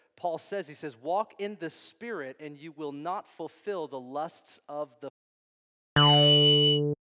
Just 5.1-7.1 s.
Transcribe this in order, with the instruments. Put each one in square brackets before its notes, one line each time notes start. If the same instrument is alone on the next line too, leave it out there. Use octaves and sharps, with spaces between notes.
[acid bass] D3 [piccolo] F#7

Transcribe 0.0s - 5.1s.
Paul says. He says, "Walk in the Spirit and you will not fulfill the lusts of the